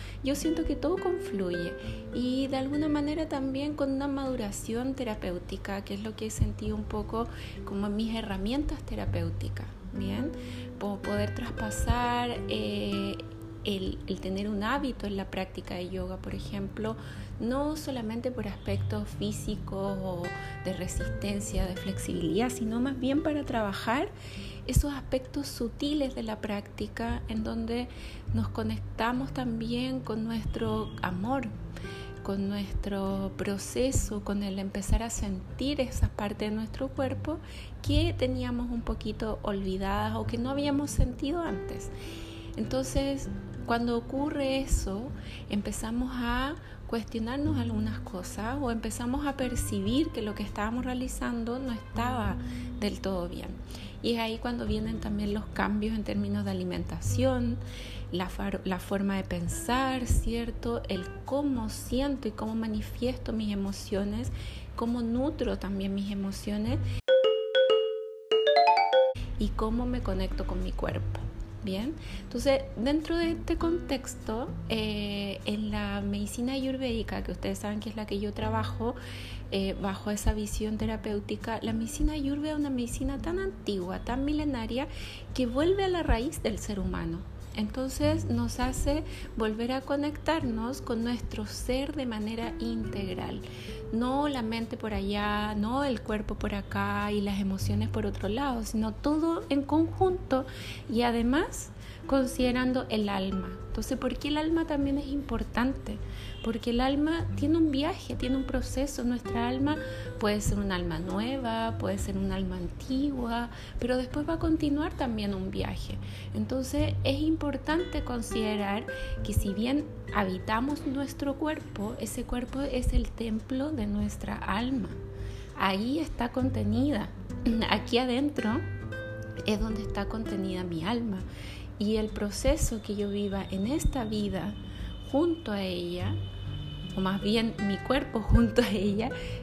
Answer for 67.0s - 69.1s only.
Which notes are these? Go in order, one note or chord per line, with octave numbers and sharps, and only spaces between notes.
C5
A4
C5
A4
A4
D5
F5
A5
G5
C5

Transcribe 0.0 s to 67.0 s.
yo siento que todo confluye y de alguna manera también con una maduración terapéutica, que es lo que he sentido un poco como mis herramientas terapéuticas. Bien, poder traspasar eh, el, tener un hábito en la práctica de yoga, por ejemplo, no solamente por aspectos físicos o de resistencia, de flexibilidad, sino más bien para trabajar esos aspectos sutiles de la práctica en donde nos conectamos también con nuestro amor con nuestro proceso, con el empezar a sentir esa parte de nuestro cuerpo que teníamos un poquito olvidadas o que no habíamos sentido antes. Entonces, cuando ocurre eso, empezamos a cuestionarnos algunas cosas o empezamos a percibir que lo que estábamos realizando no estaba del todo bien. Y es ahí cuando vienen también los cambios en términos de alimentación, la, la, forma de pensar, ¿cierto? El cómo siento y cómo manifiesto mis emociones, cómo nutro también mis emociones